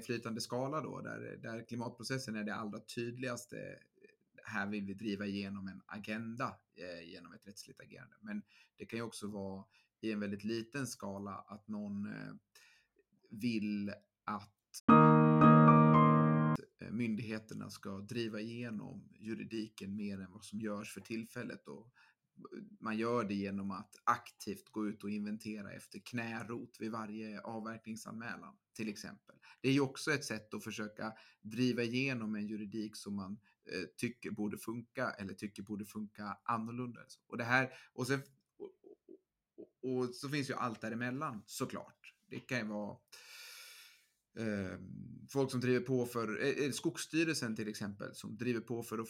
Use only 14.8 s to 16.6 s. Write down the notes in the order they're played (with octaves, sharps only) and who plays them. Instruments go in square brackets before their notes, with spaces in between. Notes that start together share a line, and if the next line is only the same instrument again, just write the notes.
[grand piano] D#3 A#3 D#6
D#3 A#3 D#6
D6
C6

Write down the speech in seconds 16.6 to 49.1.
Eh, myndigheterna ska driva igenom juridiken mer än vad som görs för tillfället. Och eh, man gör det genom att aktivt gå ut och inventera efter knärot vid varje avverkningsanmälan till exempel. Det är ju också ett sätt att försöka driva igenom en juridik som man eh, tycker borde funka eller tycker borde funka annorlunda. Och, det här, och, sen, och, och, och så finns ju allt däremellan såklart. Det kan ju vara eh, folk som driver på för, eh, eh, Skogsstyrelsen till exempel, som driver på för att